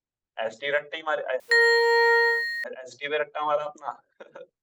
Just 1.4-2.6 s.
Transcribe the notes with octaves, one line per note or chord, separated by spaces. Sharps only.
A#4 A#6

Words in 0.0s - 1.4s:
एस डी रट्टा ही मारे